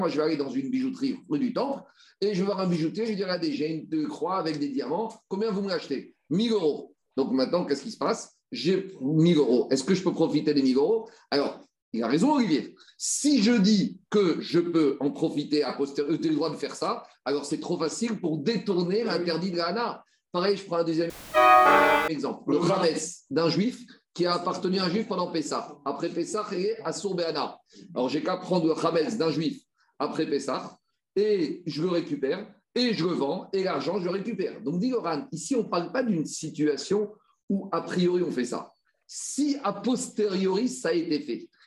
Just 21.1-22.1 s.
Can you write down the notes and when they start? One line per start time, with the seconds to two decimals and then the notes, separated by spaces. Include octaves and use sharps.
21.34 E4 F#4 D#5
21.65 D#3 G#3 D4 A4 G#5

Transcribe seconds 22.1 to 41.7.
exemple. Le Rames d'un juif qui a appartenu à un juif pendant Pessah. Après Pessah, il est à Sourbéana. Alors, j'ai qu'à prendre le d'un juif après Pessah et je le récupère et je le vends et l'argent, je le récupère. Donc, dit Laurent, ici, on ne parle pas d'une situation ou a priori on fait ça Si a posteriori ça a été fait,